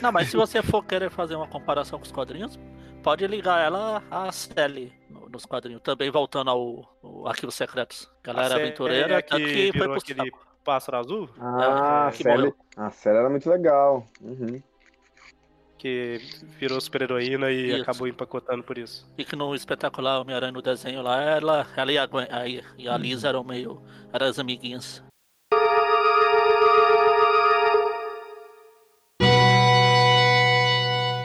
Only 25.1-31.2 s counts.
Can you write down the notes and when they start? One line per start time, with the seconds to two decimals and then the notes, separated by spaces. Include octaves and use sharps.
25.52 G#4 A4 F5 A#5 D6 D#6
29.20 B2 G3 F#4 B4 F#5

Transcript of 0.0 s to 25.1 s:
Não, mas se você for querer fazer uma comparação com os quadrinhos, pode ligar ela à Sally no- nos quadrinhos. Também voltando ao, ao Arquivos Secretos. Que ela A era Sally aventureira, é tanto que que foi pro aquele pássaro azul, Ah, a que série, morreu. a série era muito legal. Uhum. Que virou super-heroína e Isso. acabou empacotando por isso. E que no espetacular Homem-Aranha no desenho lá, ela, ela e, a Gwen, a, e Uhum. a eram meio. eram as amiguinhas.